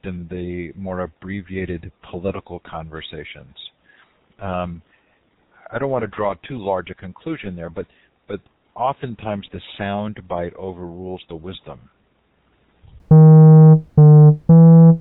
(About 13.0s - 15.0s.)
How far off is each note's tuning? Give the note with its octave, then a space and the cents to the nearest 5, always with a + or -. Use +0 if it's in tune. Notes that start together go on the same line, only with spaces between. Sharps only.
D#3 +15
D3 +45
E3 +0